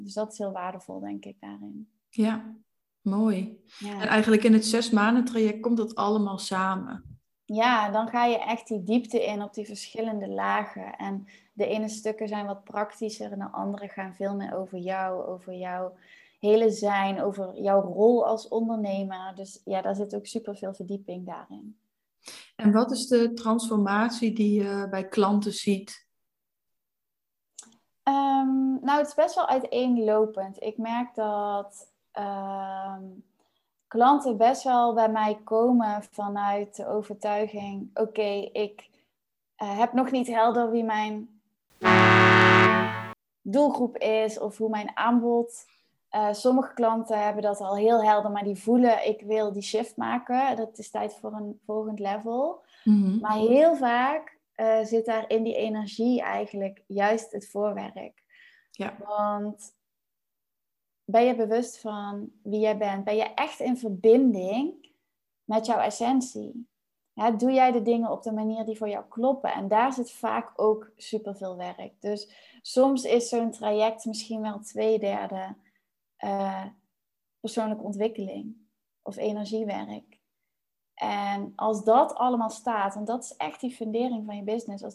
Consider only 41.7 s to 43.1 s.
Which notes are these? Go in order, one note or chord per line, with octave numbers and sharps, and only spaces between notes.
A2 F#3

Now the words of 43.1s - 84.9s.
doelgroep is of hoe mijn aanbod. Uh, sommige klanten hebben dat al heel helder, maar die voelen: ik wil die shift maken. Dat is tijd voor een volgend level. Mm-hmm. Maar heel vaak uh, zit daar in die energie eigenlijk juist het voorwerk. Ja. Want ben je bewust van wie jij bent? Ben je echt in verbinding met jouw essentie? doe jij de dingen op de manier die voor jou kloppen? En daar zit vaak ook superveel werk. Dus soms is zo'n traject misschien wel twee derde uh, persoonlijke ontwikkeling of energiewerk. En als dat allemaal staat, en dat is echt die fundering van je business, als